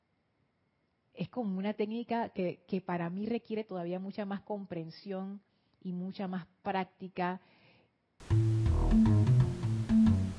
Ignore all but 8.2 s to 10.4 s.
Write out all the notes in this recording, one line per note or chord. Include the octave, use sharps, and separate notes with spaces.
A2
D#1
A3
G#2
B2
F2
A2
A3
F#2